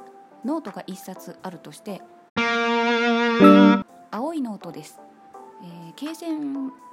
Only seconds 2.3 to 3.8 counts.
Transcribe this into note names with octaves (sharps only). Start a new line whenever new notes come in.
A#3
G3 D4 E6